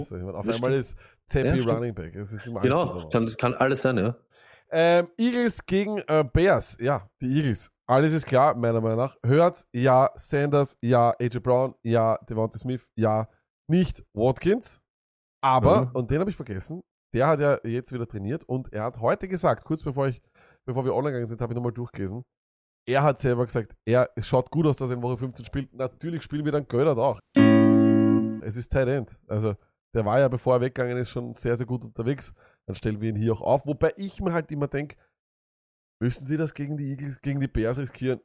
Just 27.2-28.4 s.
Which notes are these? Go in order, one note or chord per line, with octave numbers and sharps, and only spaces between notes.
A2 C#4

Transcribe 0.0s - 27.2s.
Also, auf das einmal stimmt. ist Zappi ja, Running Back. Es ist genau, kann, kann alles sein, ja. Ähm, Eagles gegen äh, Bears. Ja, die Eagles. Alles ist klar, meiner Meinung nach. Hurts, ja. Sanders, ja. AJ Brown, ja. Devonta Smith, ja. Nicht Watkins. Aber, mhm. und den habe ich vergessen, der hat ja jetzt wieder trainiert und er hat heute gesagt, kurz bevor ich bevor wir online gegangen sind, habe ich nochmal durchgelesen. Er hat selber gesagt, er schaut gut aus, dass er in Woche 15 spielt. Natürlich spielen wir dann Göllert auch.